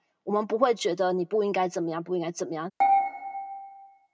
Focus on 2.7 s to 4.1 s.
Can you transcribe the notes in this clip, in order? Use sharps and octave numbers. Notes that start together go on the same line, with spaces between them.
G5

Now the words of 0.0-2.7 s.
我们不会觉得你不应该怎么样，不应该怎么样。